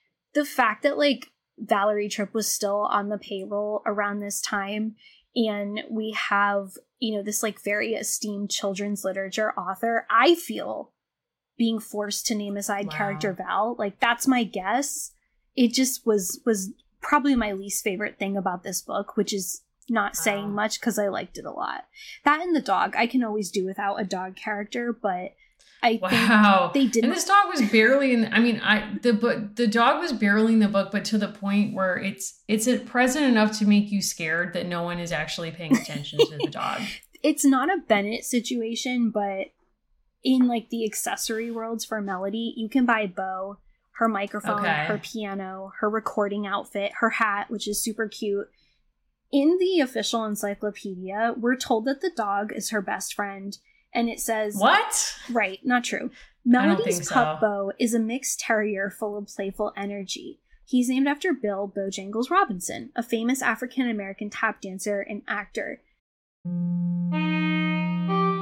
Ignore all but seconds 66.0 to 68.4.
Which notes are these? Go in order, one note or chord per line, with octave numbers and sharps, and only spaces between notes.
F3
D#4
G4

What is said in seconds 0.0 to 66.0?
the fact that, like, Valerie Tripp was still on the payroll around this time, and we have, you know, this, like, very esteemed children's literature author, I feel being forced to name a side wow. character Val. Like, that's my guess. It just was, was probably my least favorite thing about this book, which is not saying much because I liked it a lot. That and the dog, I can always do without a dog character, but I wow. they didn't. And this dog was barely in. I mean, I the but the dog was barely in the book, but to the point where it's it's present enough to make you scared that no one is actually paying attention to the dog. It's not a Bennett situation, but in like the accessory worlds for Melody, you can buy Bo her microphone, okay. her piano, her recording outfit, her hat, which is super cute. In the official encyclopedia, we're told that the dog is her best friend And it says What? Right, not true. Melody's pup so. Bo is a mixed terrier full of playful energy. He's named after Bill Bojangles Robinson, a famous African American tap dancer and actor.